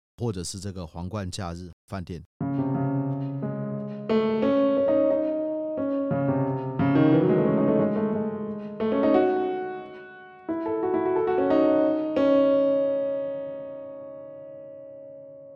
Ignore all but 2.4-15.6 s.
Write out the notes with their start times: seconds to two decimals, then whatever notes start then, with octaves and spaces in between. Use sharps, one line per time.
2.41 C#3
2.58 C3
2.75 C#3
3.42 G#3
4.09 A3
4.42 C#4
4.77 C#4
4.88 D#4
5.11 D#4
5.77 C#4
6.11 C#3
6.28 C3
6.79 C#3
6.95 D#3
7.12 E3
7.21 F#3
7.29 G#3
7.37 A3
7.46 C#4
7.57 D#4
7.68 A3
7.79 G#3
7.96 A3
8.13 G#3
8.80 A3
8.92 C#4
9.03 D#4
9.14 F#4
10.49 E4
10.66 A4
10.83 F#4
10.94 E4
11.05 F#4
11.16 A4
11.27 F#4
11.38 C#4
11.50 D#4
12.16 C#4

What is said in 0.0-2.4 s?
或者是这个皇冠假日饭店